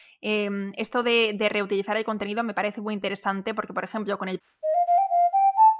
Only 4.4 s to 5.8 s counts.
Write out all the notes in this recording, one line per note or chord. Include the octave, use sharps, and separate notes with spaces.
D#5
F5
F5
G5
F5
G5
A5